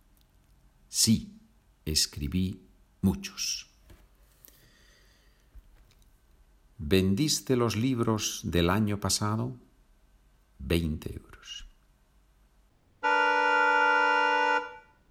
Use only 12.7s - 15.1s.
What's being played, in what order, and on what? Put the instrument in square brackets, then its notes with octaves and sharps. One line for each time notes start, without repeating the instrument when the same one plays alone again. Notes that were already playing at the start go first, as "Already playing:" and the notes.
[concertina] D4 A#4 B4 F6